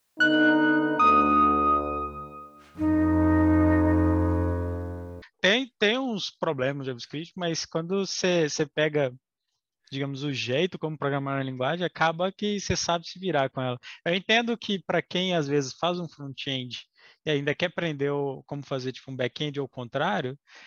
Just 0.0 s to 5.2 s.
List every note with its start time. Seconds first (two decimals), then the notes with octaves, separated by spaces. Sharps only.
0.20 D3 B3 D#4 F#6
0.99 D2 D#6
2.78 F2 D#4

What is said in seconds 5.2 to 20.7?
tem, tem uns problemas no JavaScript, mas quando você, você pega, digamos, o jeito como programar a linguagem, acaba que você sabe se virar com ela. Eu entendo que para quem às vezes faz um front-end e ainda quer aprender como fazer tipo um back-end ou o contrário,